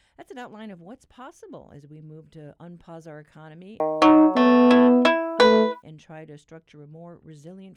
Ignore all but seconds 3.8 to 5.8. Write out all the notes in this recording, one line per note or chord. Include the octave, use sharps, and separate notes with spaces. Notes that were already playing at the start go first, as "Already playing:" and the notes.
Already playing: D#3
F#3 D#4
A3 B3
E4
E4
A3 B4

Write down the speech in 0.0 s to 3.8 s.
That's an outline of what's possible as we move to unpause our economy